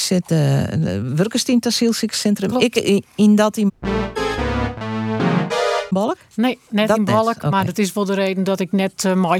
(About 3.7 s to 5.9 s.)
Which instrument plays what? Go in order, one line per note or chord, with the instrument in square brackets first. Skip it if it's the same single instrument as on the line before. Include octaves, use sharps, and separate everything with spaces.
[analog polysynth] A#1 G3 A3
A1 C4 G#4 A4 G#6
C#2 G#2 A#3 B3
A2 A3
C3 D#3 F3 F#3 G#3 A#3
G#4 A#4 B4 D5 D#5 F5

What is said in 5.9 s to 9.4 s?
Balk? Nee, net Dat in net, Balk. Maar dat is wel de reden dat ik net uh, mooi